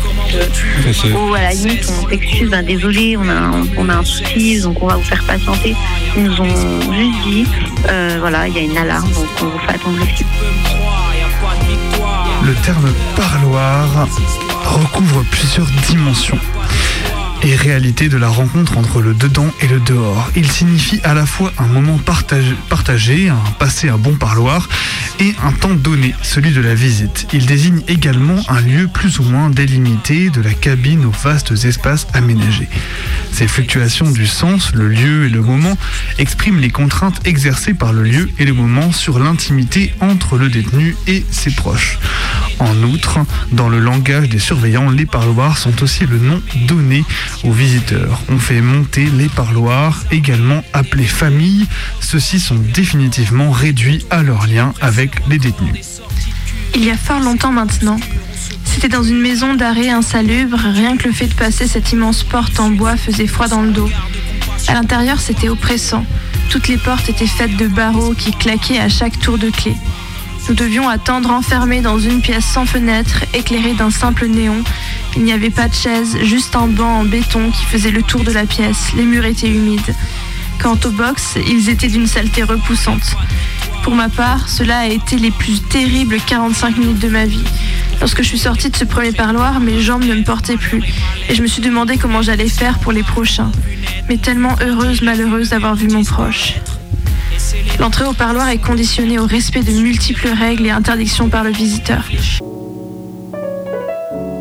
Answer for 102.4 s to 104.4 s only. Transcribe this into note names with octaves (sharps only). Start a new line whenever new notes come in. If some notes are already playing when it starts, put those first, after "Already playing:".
Already playing: B1 A2 F#3
D5
C#5
C#5
B4
C#5
E5
D2 C#3 F#3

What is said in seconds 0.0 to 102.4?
que- ou à la limite, on s'excuse, ben, désolé, on a, un- on a un souci, donc on va vous faire patienter. Ils nous ont juste dit, euh, voilà, il y a une alarme, donc on vous fait attendre ici. Le terme parloir recouvre plusieurs dimensions et réalité de la rencontre entre le dedans et le dehors. Il signifie à la fois un moment partagé, un passé un bon parloir, et un temps donné, celui de la visite. Il désigne également un lieu plus ou moins délimité de la cabine aux vastes espaces aménagés. Ces fluctuations du sens, le lieu et le moment, expriment les contraintes exercées par le lieu et le moment sur l'intimité entre le détenu et ses proches. En outre, dans le langage des surveillants, les parloirs sont aussi le nom donné aux visiteurs. On fait monter les parloirs, également appelés familles. Ceux-ci sont définitivement réduits à leur lien avec les détenus. Il y a fort longtemps maintenant. C'était dans une maison d'arrêt insalubre, rien que le fait de passer cette immense porte en bois faisait froid dans le dos. À l'intérieur, c'était oppressant. Toutes les portes étaient faites de barreaux qui claquaient à chaque tour de clé. Nous devions attendre enfermés dans une pièce sans fenêtre, éclairée d'un simple néon. Il n'y avait pas de chaise, juste un banc en béton qui faisait le tour de la pièce. Les murs étaient humides. Quant aux box, ils étaient d'une saleté repoussante. Pour ma part, cela a été les plus terribles 45 minutes de ma vie. Lorsque je suis sortie de ce premier parloir, mes jambes ne me portaient plus et je me suis demandé comment j'allais faire pour les prochains. Mais tellement heureuse, malheureuse d'avoir vu mon proche. L'entrée au parloir est conditionnée au respect de multiples règles et interdictions par le visiteur.